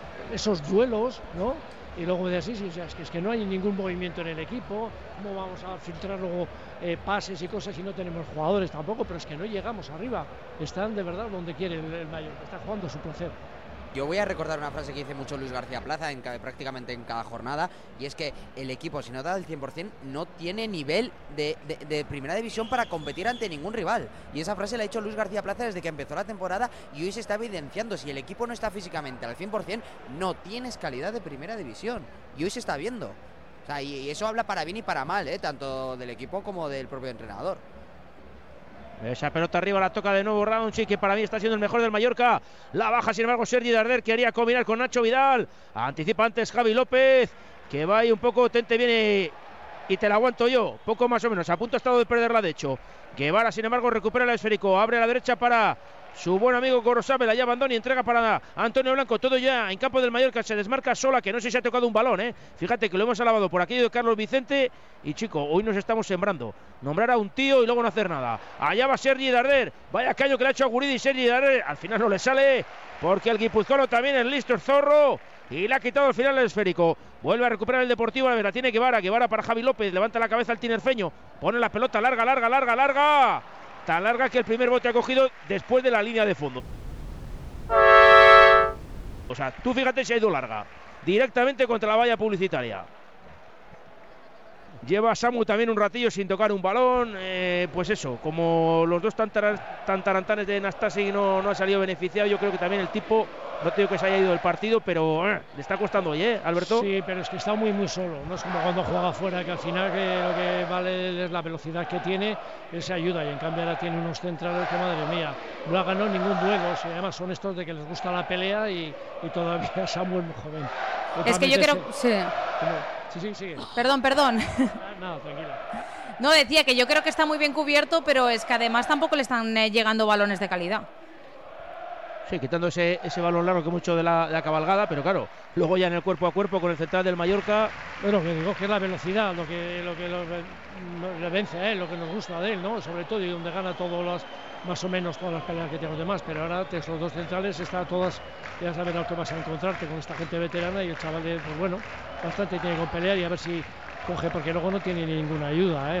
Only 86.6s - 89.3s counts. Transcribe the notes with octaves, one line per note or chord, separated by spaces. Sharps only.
G4 A4 C#5 E5